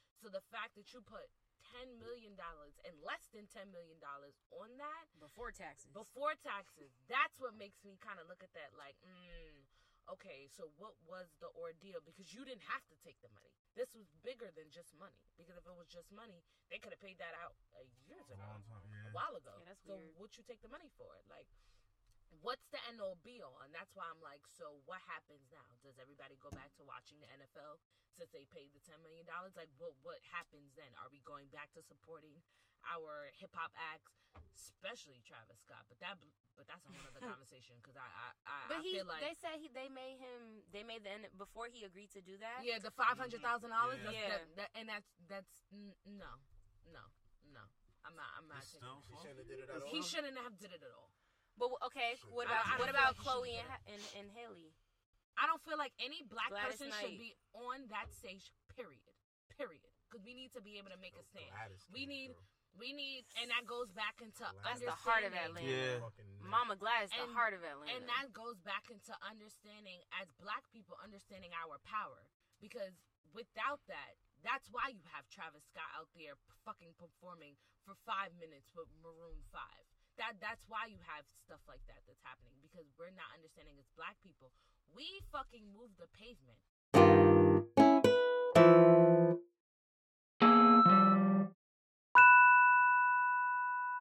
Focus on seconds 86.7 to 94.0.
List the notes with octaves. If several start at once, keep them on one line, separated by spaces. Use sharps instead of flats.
G2 D#3 B3 F4 G4
C#4 E4
B4
E3 F3 E5
A#3 B3 G#4 E6
F3 G3
B5 F#6 E7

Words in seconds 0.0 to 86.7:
So the fact that you put ten million dollars and less than ten million dollars on that Before taxes. before taxes, that's what makes me kind of look at that like, mm, okay, so what was the ordeal? Because you didn't have to take the money. This was bigger than just money. Because if it was just money, they could have paid that out uh, years ago long time, yeah. a while ago. Yeah, that's so weird. what you take the money for? Like, what's the end all be all? And that's why I'm like, so what happens now? Does everybody go back to watching the NFL since they paid the ten million dollars? Like, what what happens then? Are we going back to supporting our hip hop acts, especially Travis Scott? But that but that's a whole other conversation because I I, I, But I he, feel like. they said he, they made him, they made the end before he agreed to do that. yeah, the five hundred thousand dollars. Yeah. Yeah, that, and that's that's n- no, no, no. I'm not. I'm not. Taking. He shouldn't have did it at all. He shouldn't have did it at all. But okay, Shit. what about I what feel about like Chloe and, and and Haley? I don't feel like any black Gladys person Knight. should be on that stage. Period. Period. Because we need to be able to make a stand. Gladys We need, bro. we need, and that goes back into That's the heart of Atlanta. Yeah. Fucking- Mama Gladys, the heart of Atlanta. And that goes back into understanding as black people, understanding our power. Because without that, that's why you have Travis Scott out there fucking performing for five minutes with Maroon Five. That that's why you have stuff like that that's happening because we're not understanding as black people. We fucking move the pavement.